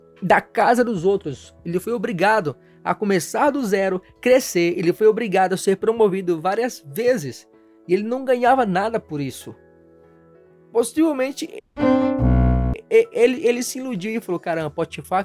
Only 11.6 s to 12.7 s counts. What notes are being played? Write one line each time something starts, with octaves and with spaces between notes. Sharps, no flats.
C4 D4
B1